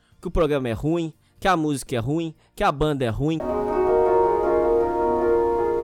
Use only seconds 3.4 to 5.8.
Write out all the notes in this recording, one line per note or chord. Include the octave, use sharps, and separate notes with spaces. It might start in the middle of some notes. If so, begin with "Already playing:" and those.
Already playing: B3 C#4 D#4 F#4 D#5
G#3
D#4 F#4
A#3
F4 A#4 C#5
G#3
C#4 F4 A#4
A#3
D#4 A#4 D#5
B3
F4 A#4
C#4
F4 G#4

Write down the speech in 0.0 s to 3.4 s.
que o programa é ruim, que a música é ruim, que a banda é ruim,